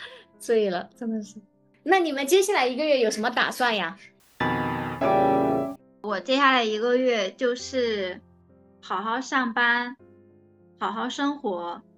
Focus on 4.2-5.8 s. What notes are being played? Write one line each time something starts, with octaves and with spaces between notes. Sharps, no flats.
F2 B2 D#3 G#5 B5 A6
E2 A#2 C#3 G3 C#4 E5 G#5 D6